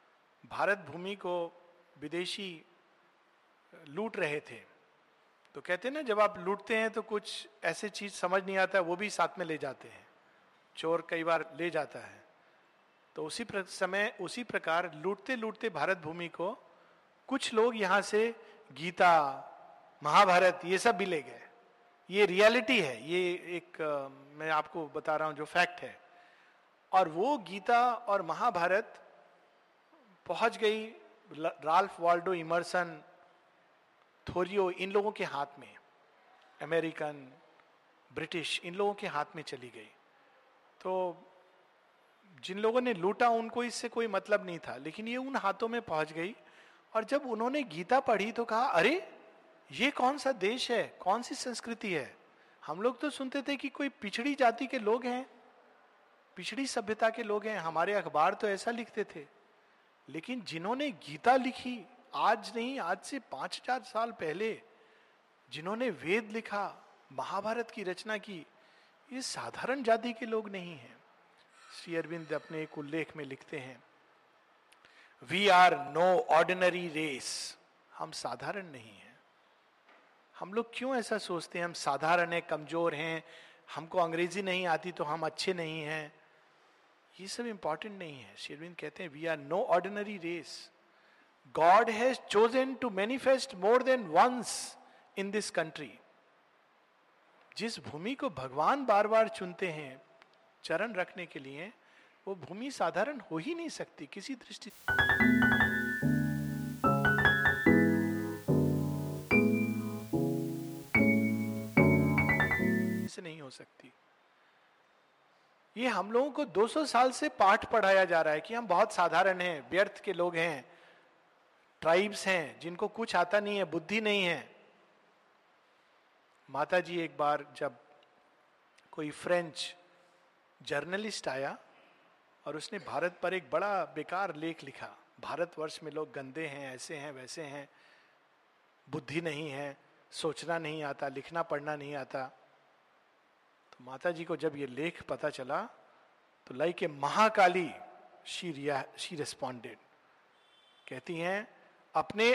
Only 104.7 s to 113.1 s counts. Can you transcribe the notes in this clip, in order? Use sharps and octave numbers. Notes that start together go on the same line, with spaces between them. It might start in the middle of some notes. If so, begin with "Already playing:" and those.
F#6
G#6
A6
E2 B2 A3 B6
F#6
G#6
A6
E2 D3 A3
C#3 G#3 C#4 E6
F#6
A6
G#6
A6
G#2 E3 G#3 B3 B6
F#2 D3 G#3 B3
A2 G#3 B3 D7
C#3 E3 B3
A2 G#3 C#4 C#7
F#2 D3 A3 C#4 C#7
C#7
B6
A6
B6
A2 F#3 B3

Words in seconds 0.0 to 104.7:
भारत भूमि को विदेशी लूट रहे थे। तो कहते हैं ना, जब आप लूटते हैं तो कुछ ऐसे चीज़ समझ नहीं आता, वो भी साथ में ले जाते हैं। चोर कई बार ले जाता है। तो उसी समय उसी प्रकार लूटते लूटते भारत भूमि को कुछ लोग यहाँ से गीता, महाभारत, ये सब भी ले गए। ये रियलिटी है, ये एक मैं आपको बता रहा हूँ जो फैक्ट है। और वो गीता और महाभारत पहुँच गई राल्फ वाल्डो इमर्सन, थोरियो, इन लोगों के हाथ में, अमेरिकन, ब्रिटिश, इन लोगों के हाथ में चली गई। तो जिन लोगों ने लूटा, उनको इससे कोई मतलब नहीं था, लेकिन ये उन हाथों में पहुँच गई, और जब उन्होंने गीता पढ़ी तो कहा, अरे, ये कौन सा देश है? कौन सी संस्कृति है? हम लोग तो सुनते थे कि कोई पिछड़ी जाति के लोग हैं, पिछड़ी सभ्यता के लोग हैं, हमारे अखबार तो ऐसा लिखते थे। लेकिन जिन्होंने गीता लिखी, आज नहीं, आज से पाँच हज़ार साल पहले, जिन्होंने वेद लिखा, महाभारत की रचना की, ये साधारण जाति के लोग नहीं हैं। श्री अरविंद अपने एक उल्लेख में लिखते हैं we are no ordinary race हम साधारण नहीं हैं। हम लोग क्यों ऐसा सोचते हैं? हम साधारण हैं, कमज़ोर हैं, हमको अंग्रेज़ी नहीं आती तो हम अच्छे नहीं हैं। ये सब इंपॉर्टेंट नहीं है। शेरविंद कहते हैं we are no ordinary race God has chosen to manifest more than once in this country जिस भूमि को भगवान बार बार चुनते हैं, चरण रखने के लिए, वो भूमि साधारण हो ही नहीं सकती, किसी दृष्टि